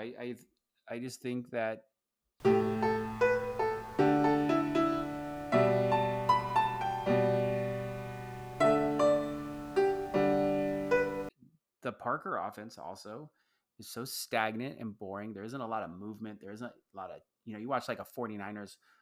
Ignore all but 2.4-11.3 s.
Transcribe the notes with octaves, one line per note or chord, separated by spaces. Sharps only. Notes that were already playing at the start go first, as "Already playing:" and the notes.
A2 A3 G4
A4
B4
A4
D3 A3 G4
A4
E4
E4
B2 G3 E5
A5
B5
A5
G5
B2 G3
D3 A3 E5
D5
G4
D3 G3
B4